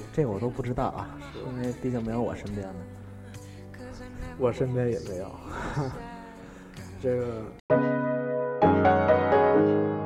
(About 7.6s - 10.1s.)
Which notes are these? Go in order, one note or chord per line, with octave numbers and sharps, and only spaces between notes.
C#3 B3 B4 D#5
F#2 D#3 G#3 D#5 G#5
C#5 F#5
B4 D#5
G#4 C#5
G#2 D#3 G#3